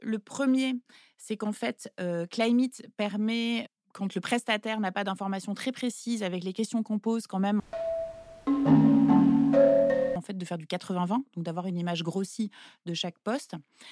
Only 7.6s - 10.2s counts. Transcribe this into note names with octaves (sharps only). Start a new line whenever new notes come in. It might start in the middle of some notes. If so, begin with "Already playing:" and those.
E5
C#4
D#3 A3 A#3 C4 C#4
G3 A#3 C#4
C5 C#5 E5
C5